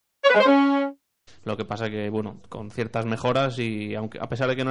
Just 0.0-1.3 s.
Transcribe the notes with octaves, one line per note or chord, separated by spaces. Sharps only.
C#5
B4
G#3
C5
C#4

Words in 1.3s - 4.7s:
Lo que pasa que, bueno, con ciertas mejoras y aunque a pesar de que no